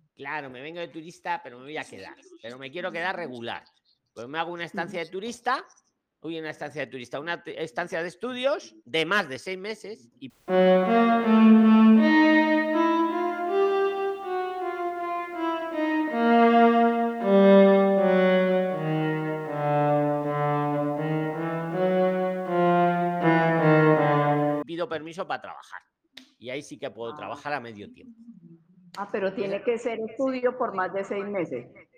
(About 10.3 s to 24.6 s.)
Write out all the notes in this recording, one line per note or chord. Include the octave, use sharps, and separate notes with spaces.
F#3
A#3
A3
A3
D#4
E4
F4
G4
F#4
F4
F4
E4
D#4
A#3
G3
F#3
D#3
D3
D3
D#3
E3
F#3
F3
E3
D#3
D3